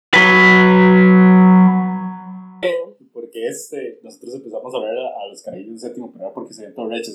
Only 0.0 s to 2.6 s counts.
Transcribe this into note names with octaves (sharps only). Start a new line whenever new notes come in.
F#3 B4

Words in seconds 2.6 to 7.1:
qué, porque este, nosotros empezamos a ver a, a los carajillos del séptimo, pero era porque se ven todos rechos.